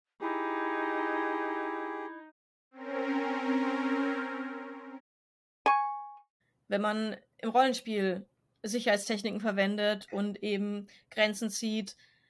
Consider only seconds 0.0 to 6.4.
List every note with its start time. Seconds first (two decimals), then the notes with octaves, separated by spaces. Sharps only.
0.21 D#4 E4 G4 G#4
2.71 C4 C#4 A#4
5.66 G#5 C#6